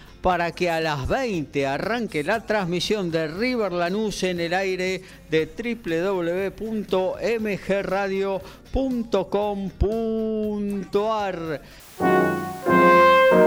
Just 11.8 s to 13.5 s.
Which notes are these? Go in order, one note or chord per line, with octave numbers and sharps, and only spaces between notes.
F#2 D#3 G#3 C#4 F4 F#4
F#2 F3 G#3 C4 F4 C5
F#3 A#3 D#4